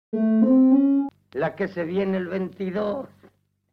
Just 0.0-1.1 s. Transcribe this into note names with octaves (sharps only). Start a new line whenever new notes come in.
A3
C4
C#4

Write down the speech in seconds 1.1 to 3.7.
la que se viene el 22.